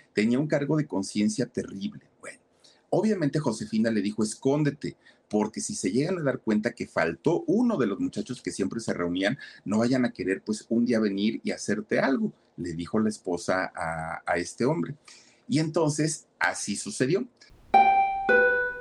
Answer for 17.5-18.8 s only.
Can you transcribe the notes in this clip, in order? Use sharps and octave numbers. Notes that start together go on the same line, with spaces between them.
G5
B4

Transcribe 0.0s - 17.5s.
Tenía un cargo de conciencia terrible. Bueno, obviamente Josefina le dijo, escóndete, porque si se llegan a dar cuenta que faltó uno de los muchachos que siempre se reunían, no vayan a querer pues un día venir y hacerte algo, le dijo la esposa a, este hombre. Y entonces así sucedió.